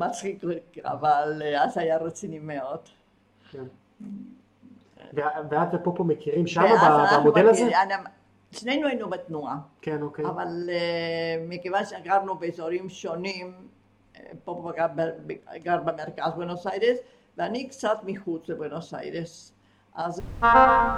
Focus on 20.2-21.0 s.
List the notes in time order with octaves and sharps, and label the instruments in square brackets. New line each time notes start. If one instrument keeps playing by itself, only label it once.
[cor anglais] A#3
C4
A#3